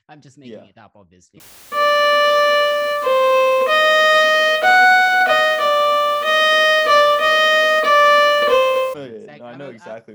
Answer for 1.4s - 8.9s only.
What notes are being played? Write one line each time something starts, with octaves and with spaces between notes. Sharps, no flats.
D5
C5
D#5
F#5
D#5
D5
D#5
D5
D#5
D5
C5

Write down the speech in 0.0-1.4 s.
I'm just making yeah. it up obviously.